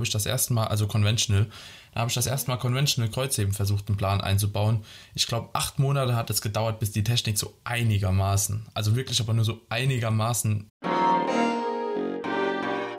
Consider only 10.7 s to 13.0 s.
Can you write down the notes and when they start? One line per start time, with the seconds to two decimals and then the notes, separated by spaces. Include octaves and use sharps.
10.84 D#1 F3 F#3 C6
11.27 A#3 C4 D4 D#4 F5
11.58 G#4 A#4
11.95 F#1
12.24 F#1 A2 D4 G4
12.63 A#2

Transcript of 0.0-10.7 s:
ich das erste Mal, also conventional, da habe ich das erste Mal Conventional Kreuzheben versucht, einen Plan einzubauen. Ich glaube, acht Monate hat es gedauert, bis die Technik so einigermaßen, also wirklich aber nur so einigermaßen